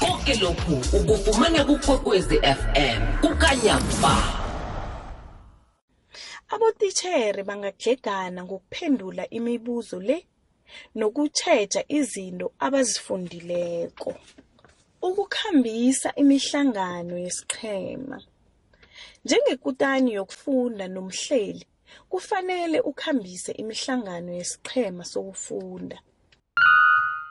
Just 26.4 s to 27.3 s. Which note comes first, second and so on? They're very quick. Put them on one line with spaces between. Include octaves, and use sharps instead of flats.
F6 F#6 D#6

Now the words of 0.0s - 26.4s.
konke lokhu ukufumana kukhokwezi fm kukanya ba abotitjhere bangagegana ngokuphendula imibuzo le nokutjheja izinto abazifundileko. Ukukhambisa imihlangano yesiqhema. Njengekutani yokufunda nomhleli kufanele ukhambise imihlangano yesiqhema sokufunda.